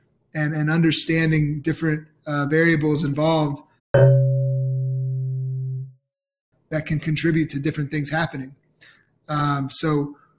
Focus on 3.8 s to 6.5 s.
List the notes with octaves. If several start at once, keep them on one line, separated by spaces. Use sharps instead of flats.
C3 C#5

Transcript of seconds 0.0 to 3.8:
and, and understanding different uh, variables involved